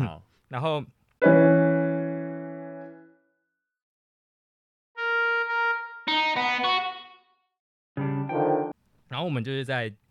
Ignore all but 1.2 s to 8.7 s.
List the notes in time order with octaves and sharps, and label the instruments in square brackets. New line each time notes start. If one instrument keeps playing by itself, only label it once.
[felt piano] E3 C#4 B4
[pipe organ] A#4
A#4
[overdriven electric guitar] D#4
B3
F#4
[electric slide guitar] C#3 G3 D4
[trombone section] D3 D#3 F3 [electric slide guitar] G5